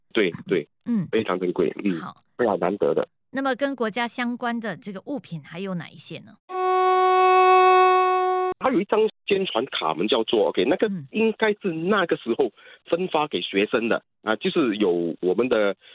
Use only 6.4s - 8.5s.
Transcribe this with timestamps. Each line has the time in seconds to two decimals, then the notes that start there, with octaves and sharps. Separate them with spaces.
6.55 F#4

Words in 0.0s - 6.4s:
对对，嗯，非常珍贵，嗯，好。非常难得的。那么跟国家相关的这个物品还有哪一些呢？